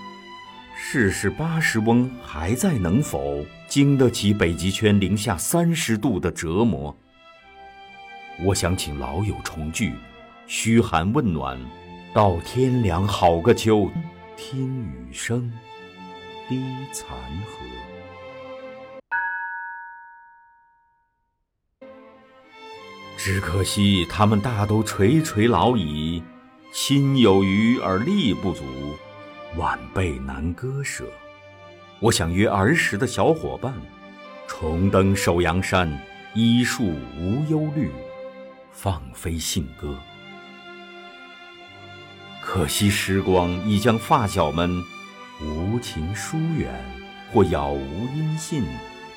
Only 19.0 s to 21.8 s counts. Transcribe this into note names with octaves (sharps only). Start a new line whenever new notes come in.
A#5 F#6 G#6